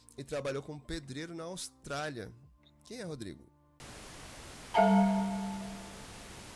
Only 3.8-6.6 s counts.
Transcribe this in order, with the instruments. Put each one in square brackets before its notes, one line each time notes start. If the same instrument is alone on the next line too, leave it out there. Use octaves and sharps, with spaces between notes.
[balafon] G3 A4 E5 F5 A5 A#5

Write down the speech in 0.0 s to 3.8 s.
e trabalhou como pedreiro na Austrália. Quem é Rodrigo?